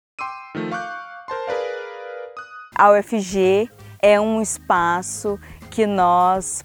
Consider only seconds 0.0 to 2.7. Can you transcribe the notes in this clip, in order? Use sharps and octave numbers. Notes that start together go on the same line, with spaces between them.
G5 C6 D6 E6 D#7
D#3 F3 A3
F5 C#6 D6 F#6 G6
A#4 C5 A5 C6
G#4 A#4 B4 D5 F5
D#6 F#6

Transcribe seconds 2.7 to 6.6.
a UFG é um espaço que nós,